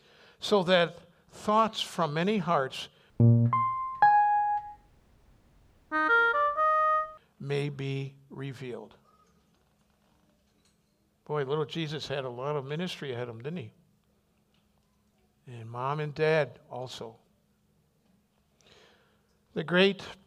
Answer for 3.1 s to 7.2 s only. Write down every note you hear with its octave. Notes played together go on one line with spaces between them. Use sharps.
A#2
C6
G#5
D#4
A#4
D5
D#5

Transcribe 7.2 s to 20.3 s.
may be revealed. Boy, little Jesus had a lot of ministry ahead of him, didn't he? And mom and dad also. The great